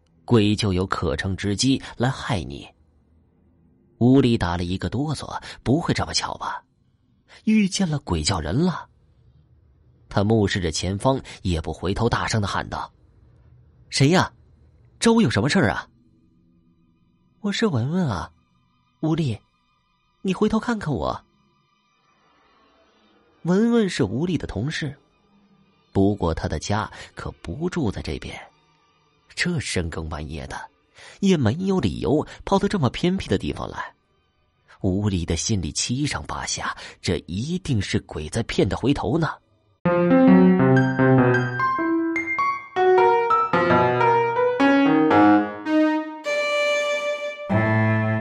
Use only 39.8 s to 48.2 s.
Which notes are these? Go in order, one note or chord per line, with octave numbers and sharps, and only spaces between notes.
F3
C4
F#3
C3
G6
C3
B2
G6
C6
E4
C7
C#6
F#4
A#4
E6
F3
B2
A#4
B4
C#4
D#3
G#2
D#4
D5
A2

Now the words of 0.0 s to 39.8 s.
鬼就有可乘之机来害你。屋里打了一个哆嗦，不会这么巧吧？遇见了鬼叫人了。他目视着前方，也不回头，大声的喊道：“谁呀？”周围有什么事儿啊？我是文文啊，吴力，你回头看看我。文文是吴力的同事，不过他的家可不住在这边，这深更半夜的，也没有理由跑到这么偏僻的地方来。吴力的心里七上八下，这一定是鬼在骗他回头呢。